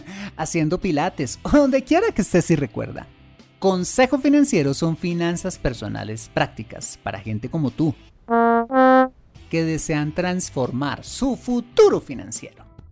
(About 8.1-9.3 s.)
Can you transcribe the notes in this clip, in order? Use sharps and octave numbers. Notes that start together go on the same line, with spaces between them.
A#3
C4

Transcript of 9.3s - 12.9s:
que desean transformar su futuro financiero.